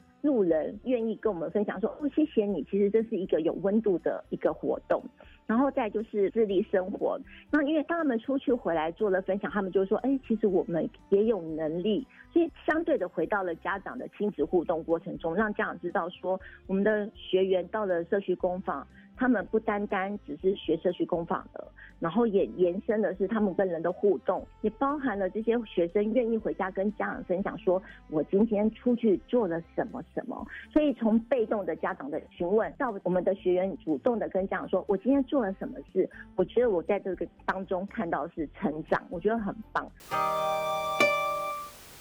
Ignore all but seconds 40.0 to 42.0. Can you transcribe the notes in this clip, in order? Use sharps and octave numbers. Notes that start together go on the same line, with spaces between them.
D#3 G3 D#5 D6
D5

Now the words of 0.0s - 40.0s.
路人愿意跟我们分享说：“哦，谢谢你。”其实这是一个有温度的一个活动。然后再就是自立生活。那因为当他们出去回来做了分享，他们就说：“哎，其实我们也有能力。”所以相对的回到了家长的亲子互动过程中，让家长知道说，我们的学员到了社区工坊。他们不单单只是学社区工坊的，然后也延伸的是他们跟人的互动，也包含了这些学生愿意回家跟家长分享，说我今天出去做了什么什么。所以从被动的家长的询问，到我们的学员主动的跟家长说，我今天做了什么事，我觉得我在这个当中看到是成长，我觉得很棒。